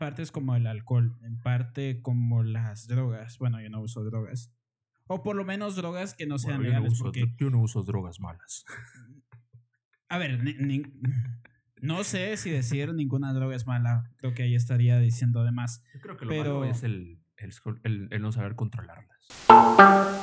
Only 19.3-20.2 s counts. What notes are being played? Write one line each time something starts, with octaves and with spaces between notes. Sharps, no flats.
A#2 A4
G3 G4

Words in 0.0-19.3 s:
parte es como el alcohol. En parte como las drogas. Bueno, yo no uso drogas. O por lo menos drogas que no sean Bueno, yo, no legales. uso, porque, yo no uso drogas malas. a ver, ni- ni- no sé si decir ninguna droga es mala. Creo que ahí estaría diciendo de más. Yo creo que lo Pero- malo es el, el, el- el no saber controlarlas.